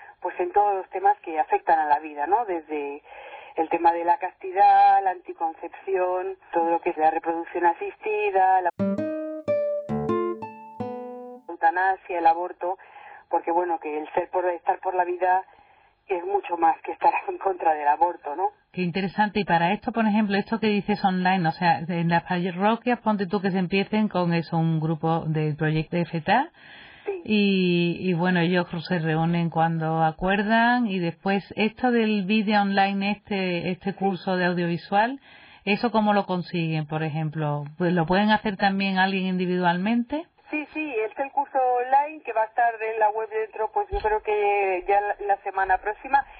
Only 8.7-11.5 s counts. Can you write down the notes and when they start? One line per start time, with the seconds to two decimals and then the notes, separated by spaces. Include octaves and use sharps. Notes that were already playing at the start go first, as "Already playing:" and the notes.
8.79 G3
8.98 D#4
9.48 D5
9.89 D2
10.09 F4
10.42 A5
10.80 B3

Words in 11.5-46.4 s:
eutanasia, el aborto, porque bueno, que el ser por estar por la vida es mucho más que estar en contra del aborto, ¿no? Qué interesante. Y para esto, por ejemplo, esto que dices online, o sea, en las parroquias, ponte tú que se empiecen con eso, un grupo del proyecto de FETA. Y, y, bueno, ellos se reúnen cuando acuerdan y después esto del vídeo online, este, este curso de audiovisual, ¿eso cómo lo consiguen, por ejemplo? Pues ¿Lo pueden hacer también alguien individualmente? Sí, sí, es el curso online que va a estar en la web dentro, pues yo creo que ya la, semana próxima.